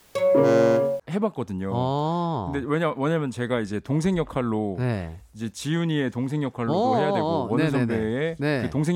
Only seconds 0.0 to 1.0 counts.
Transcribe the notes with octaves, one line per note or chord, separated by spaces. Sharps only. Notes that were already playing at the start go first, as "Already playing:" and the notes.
F#3 C#5
A#2 C#3 A#3